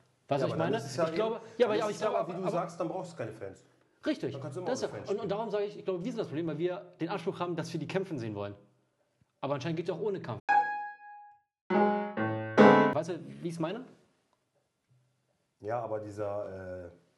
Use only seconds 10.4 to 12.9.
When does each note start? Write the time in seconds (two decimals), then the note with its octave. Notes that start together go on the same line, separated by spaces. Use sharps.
10.49 G#5
11.70 F#3 G#3
12.17 A2
12.57 D3 G#3 A3 B3 C4